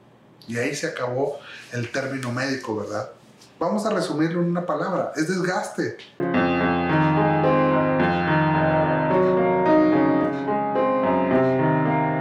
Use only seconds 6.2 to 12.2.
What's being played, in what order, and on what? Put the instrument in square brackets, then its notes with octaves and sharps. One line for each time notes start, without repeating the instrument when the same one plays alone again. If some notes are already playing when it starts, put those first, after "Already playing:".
Already playing: [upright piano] C#3 F3
F2
F2
D#3
G#3
C4
G#2
F2
D#3
F1
F1
F#3
A#3
D#4
C#3
C#3
G#3
C4
F#2
C3
D#3
A#3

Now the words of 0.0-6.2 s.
Y ahí se acabó el término médico, ¿verdad? Vamos a resumirlo en una palabra. Es desgaste.